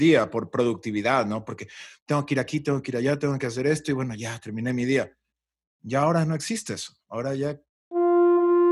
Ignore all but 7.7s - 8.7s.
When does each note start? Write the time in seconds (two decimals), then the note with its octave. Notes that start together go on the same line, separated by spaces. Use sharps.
7.94 F4
8.39 F4